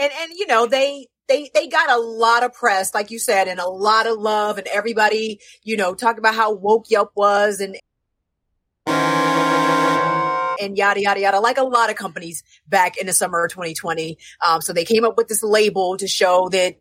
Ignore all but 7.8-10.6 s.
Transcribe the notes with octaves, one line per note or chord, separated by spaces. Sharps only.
D#3 E3 C#4 A#4 C5 F#5